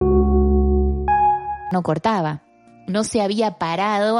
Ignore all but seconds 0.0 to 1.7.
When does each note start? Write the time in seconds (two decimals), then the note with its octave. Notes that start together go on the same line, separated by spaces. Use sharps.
0.01 C#2 F#4
1.08 G#5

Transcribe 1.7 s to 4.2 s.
no cortaba. No se había parado